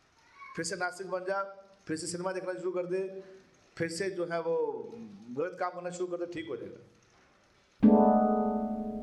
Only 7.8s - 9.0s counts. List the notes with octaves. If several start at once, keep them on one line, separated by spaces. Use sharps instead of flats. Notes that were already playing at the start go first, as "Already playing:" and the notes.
G#3 A3 B3 D4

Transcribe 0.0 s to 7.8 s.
फिर से नास्तिक बन जा, फिर से सिनेमा देखना शुरू कर दे, फिर से जो है वो गलत काम करना शुरू कर दे, ठीक हो जाएगा।